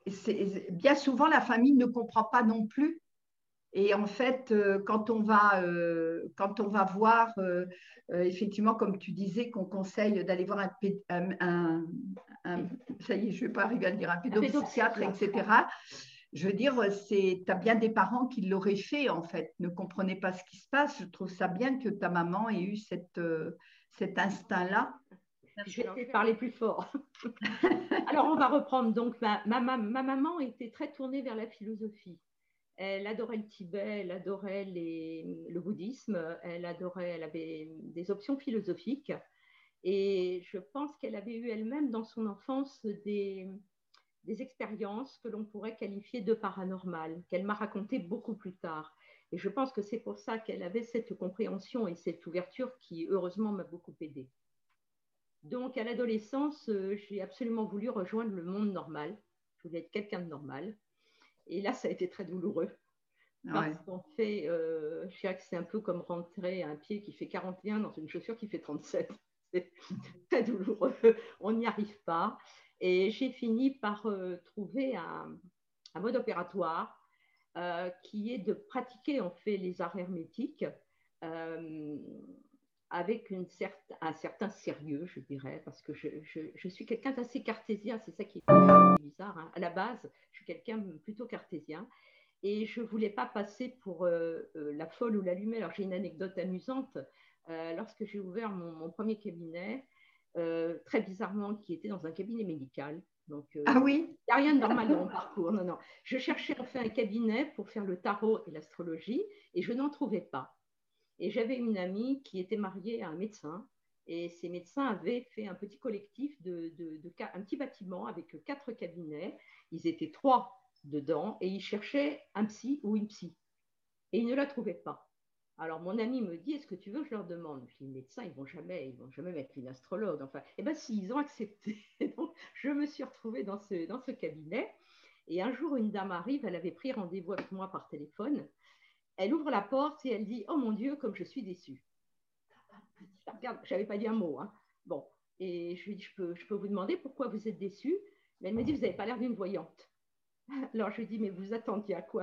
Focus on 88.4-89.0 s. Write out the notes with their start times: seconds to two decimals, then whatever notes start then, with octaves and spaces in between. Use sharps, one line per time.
88.48 C#3 F#3 D5 D6
88.69 D5 D6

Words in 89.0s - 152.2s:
est bizarre. Hein. À la base, je suis quelqu'un plutôt cartésien. Et je ne voulais pas passer pour la folle ou l'allumée. Alors j'ai une anecdote amusante. lorsque j'ai ouvert mon, mon, premier cabinet, très bizarrement, qui était dans un cabinet médical, donc, euh, ah oui? Il n'y a rien de normal dans mon parcours. Non, non. Je cherchais enfin un cabinet pour faire le tarot et l'astrologie et je n'en trouvais pas. Et j'avais une amie qui était mariée à un médecin et ces médecins avaient fait un petit collectif, de, un petit bâtiment avec quatre cabinets. Ils étaient trois dedans et ils cherchaient un psy ou une psy. Et ils ne la trouvaient pas. Alors mon ami me dit, est-ce que tu veux que je leur demande? Je dis, les médecins, ils vont jamais, ils vont jamais mettre une astrologue. Enfin, eh bien si, ils ont accepté. Donc je me suis retrouvée dans ce, dans ce cabinet. Et un jour, une dame arrive, elle avait pris rendez-vous avec moi par téléphone. Elle ouvre la porte et elle dit, oh mon Dieu, comme je suis déçue. Regarde, j'avais pas dit un mot. Hein. Bon, et je lui dis, je peux, je peux vous demander pourquoi vous êtes déçue? Mais elle me dit, vous n'avez pas l'air d'une voyante. Alors je lui dis, mais vous attendiez à quoi?